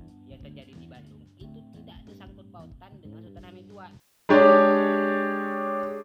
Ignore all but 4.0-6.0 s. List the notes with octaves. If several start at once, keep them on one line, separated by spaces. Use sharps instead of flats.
G#3 D4 G4 C#5 D5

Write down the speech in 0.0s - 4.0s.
yang terjadi di Bandung itu tidak ada sangkut pautan dengan Sultan Hamid II.